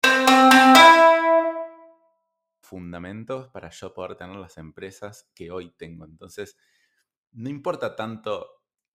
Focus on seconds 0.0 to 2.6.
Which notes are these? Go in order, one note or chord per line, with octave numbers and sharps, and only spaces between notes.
C4
C4
C4
E4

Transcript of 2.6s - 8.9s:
fundamentos para yo poder tener las empresas que hoy tengo. Entonces, no importa tanto